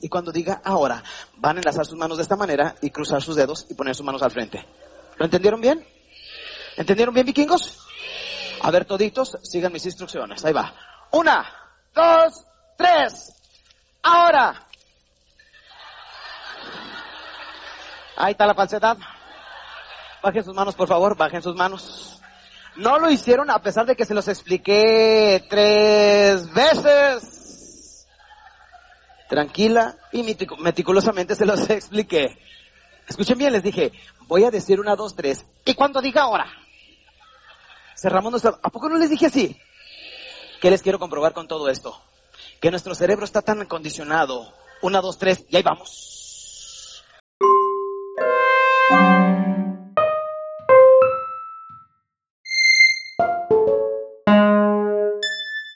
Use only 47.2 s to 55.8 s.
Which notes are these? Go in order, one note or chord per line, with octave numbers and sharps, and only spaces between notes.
G4 C6
B4 C5 D#5
F#3 G3 C#4 F#5 D6
D#5
C5
E6
C7
F5
A4
C#5
G#3
A6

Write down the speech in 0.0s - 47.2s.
Y cuando diga ahora, van a enlazar sus manos de esta manera y cruzar sus dedos y poner sus manos al frente. ¿Lo entendieron bien? ¿Entendieron bien, vikingos? A ver, toditos, sigan mis instrucciones. Ahí va. Una, dos, tres. Ahora. Ahí está la falsedad. Bajen sus manos, por favor, bajen sus manos. No lo hicieron a pesar de que se los expliqué tres veces. Tranquila y meticulosamente se los expliqué. Escuchen bien, les dije, voy a decir una, dos, tres. Y cuando diga ahora, nuestro... ¿A poco no les dije así? ¿Qué les quiero comprobar con todo esto? Que nuestro cerebro está tan acondicionado. Una, dos, tres, y ahí vamos